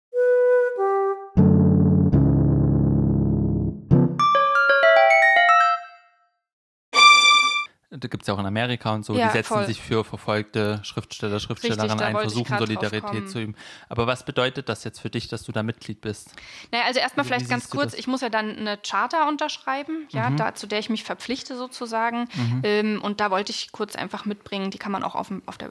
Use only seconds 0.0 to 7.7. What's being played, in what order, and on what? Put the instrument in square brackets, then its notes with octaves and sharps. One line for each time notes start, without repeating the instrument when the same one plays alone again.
[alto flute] B4
G4
[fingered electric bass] F#2 D3 A3
C#2 G#2 C#3 E3
C#3 F3 G#3 B3
[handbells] D6
C#5
F6
C#5
E5
G5
C#7
A#6
F5
E6
G6
[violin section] D6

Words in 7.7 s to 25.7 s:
da gibt es ja auch in Amerika und so, Ja, die setzen voll. sich für verfolgte Schriftsteller, Schriftstellerinnen ein, versuchen Solidarität zu üben. Aber was bedeutet das jetzt für dich, dass du da Mitglied bist? Naja, also erstmal Wie- vielleicht ganz kurz, das? ich muss ja dann eine Charta unterschreiben, ja, Mhm. da, zu der ich mich verpflichte sozusagen. Ähm, und da wollte ich kurz einfach mitbringen, die kann man auch auf, auf der